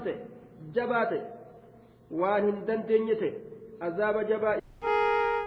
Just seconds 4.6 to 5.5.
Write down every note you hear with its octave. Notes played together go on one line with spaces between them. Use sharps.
G#4 A#4